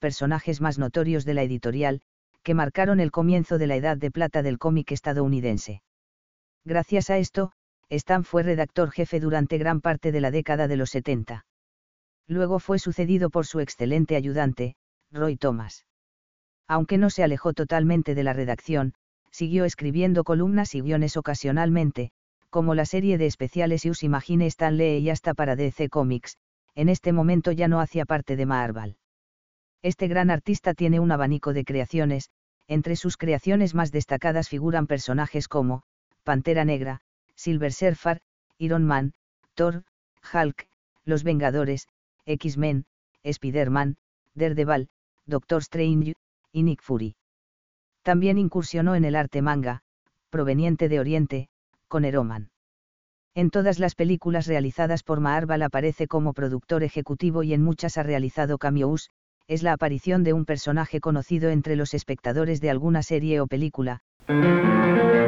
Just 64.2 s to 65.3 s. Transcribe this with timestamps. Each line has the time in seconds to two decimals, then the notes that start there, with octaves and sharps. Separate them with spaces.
64.29 D3
64.42 F3
64.63 A2
64.83 F3
64.95 A#3
65.13 A#2